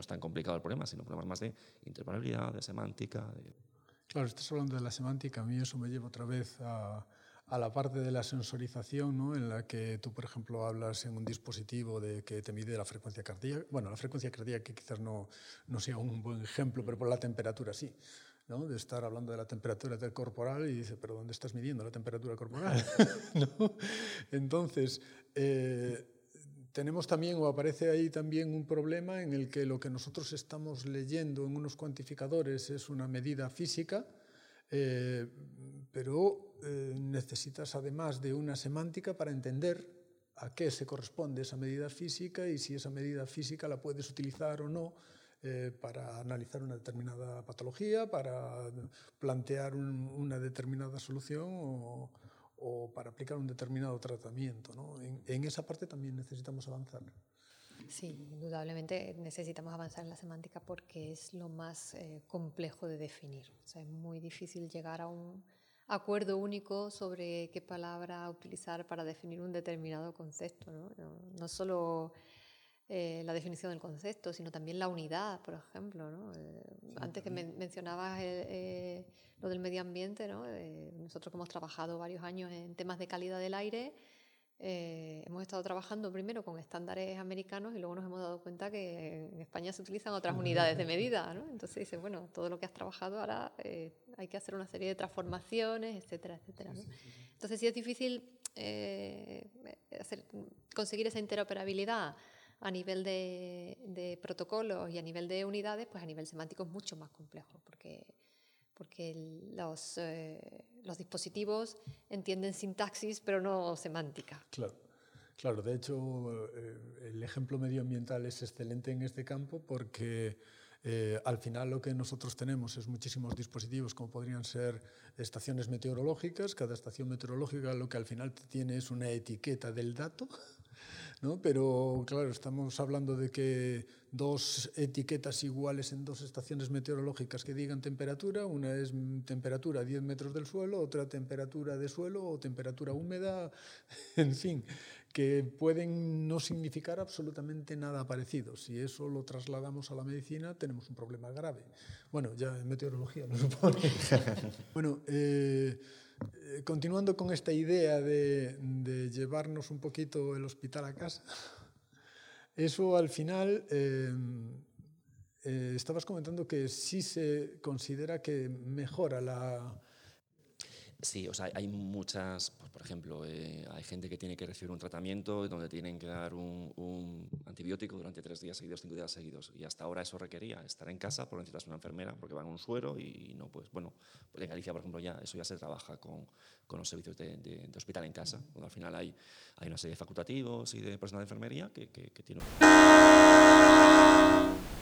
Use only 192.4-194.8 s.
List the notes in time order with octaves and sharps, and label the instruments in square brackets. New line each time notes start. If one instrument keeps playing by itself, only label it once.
[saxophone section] F#2 D#4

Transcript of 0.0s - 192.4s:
es tan complicado el problema, sino problemas más de interpretabilidad, de semántica. De... Claro, estás hablando de la semántica, a mí eso me lleva otra vez a, a la parte de la sensorización, ¿no? en la que tú, por ejemplo, hablas en un dispositivo de que te mide la frecuencia cardíaca. Bueno, la frecuencia cardíaca quizás no, no sea un buen ejemplo, pero por la temperatura sí. ¿no? de estar hablando de la temperatura del corporal y dice, pero ¿dónde estás midiendo la temperatura corporal? ¿No? Entonces, eh, tenemos también, o aparece ahí también un problema en el que lo que nosotros estamos leyendo en unos cuantificadores es una medida física, eh, pero eh, necesitas además de una semántica para entender a qué se corresponde esa medida física y si esa medida física la puedes utilizar o no eh, para analizar una determinada patología, para plantear una determinada solución o, para aplicar un determinado tratamiento. ¿no? en esa parte también necesitamos avanzar. Sí, indudablemente necesitamos avanzar en la semántica porque es lo más eh, complejo de definir. O sea, es muy difícil llegar a un acuerdo único sobre qué palabra utilizar para definir un determinado concepto. No, no, solo eh, la definición del concepto, sino también la unidad, por ejemplo. ¿no? Eh, antes que mencionabas lo del medio ambiente, ¿no? nosotros que hemos trabajado varios años en temas de calidad del aire, eh, hemos estado trabajando primero con estándares americanos y luego nos hemos dado cuenta que en España se utilizan otras unidades de medida. ¿no? Entonces dice, bueno, todo lo que has trabajado ahora eh, hay que hacer una serie de transformaciones, etcétera, etcétera. ¿no? Entonces sí es difícil eh, hacer, conseguir esa interoperabilidad a nivel de, de, protocolos y a nivel de unidades, pues a nivel semántico es mucho más complejo, porque porque los, eh, los dispositivos entienden sintaxis, pero no semántica. Claro. Claro, de hecho, eh, el ejemplo medioambiental es excelente en este campo porque eh, al final lo que nosotros tenemos es muchísimos dispositivos como podrían ser estaciones meteorológicas. Cada estación meteorológica lo que al final tiene es una etiqueta del dato ¿no? Pero claro, estamos hablando de que dos etiquetas iguales en dos estaciones meteorológicas que digan temperatura, una es temperatura a 10 metros del suelo, otra temperatura de suelo o temperatura húmeda, en fin, que pueden no significar absolutamente nada parecido. Si eso lo trasladamos a la medicina, tenemos un problema grave. Bueno, ya en meteorología no supone. bueno, eh, eh, continuando con esta idea de, llevarnos un poquito el hospital a casa, eso al final, eh, eh, estabas comentando que sí se considera que mejora la, Sí, o sea, hay muchas, pues, por ejemplo, eh, hay gente que tiene que recibir un tratamiento donde tienen que dar un, antibiótico durante tres días seguidos, cinco días seguidos. Y hasta ahora eso requería estar en casa porque necesitas una enfermera porque van un suero y no, pues bueno, en Galicia, por ejemplo, ya eso ya se trabaja con, con los servicios de, hospital en casa, donde al final hay, hay una serie de facultativos y de personal de enfermería que, que, tiene